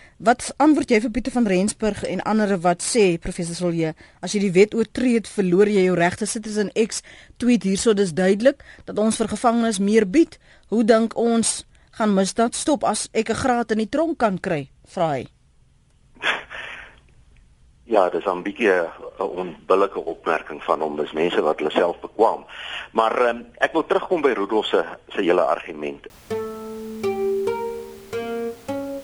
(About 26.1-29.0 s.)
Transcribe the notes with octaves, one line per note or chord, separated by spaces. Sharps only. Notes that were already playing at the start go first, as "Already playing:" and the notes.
A3
G4
A#4
A#3
C#4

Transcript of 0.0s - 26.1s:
Wat antwoord jy vir Pieter van Rensburg en ander wat sê professor Solje, as jy die wet oortree het, verloor jy jou regte. Citizen X tweet hierso dis duidelik dat ons vir gevangenes meer bied. Hoe dink ons gaan misdaad stop as ek 'n graad in die tronk kan kry? Vra hy. Ja, dis 'n bietjie 'n onbillike opmerking van hom. Dis mense wat hulle self bekwam. Maar um, ek wil terugkom by Rudolf se se hele argument.